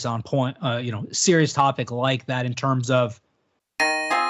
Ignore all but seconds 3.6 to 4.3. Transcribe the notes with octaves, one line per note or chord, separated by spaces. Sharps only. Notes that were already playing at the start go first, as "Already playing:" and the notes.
D#3 A#6 D#7
C4 F4 G#4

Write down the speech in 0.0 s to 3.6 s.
on point, uh, you know, serious topic like that in terms of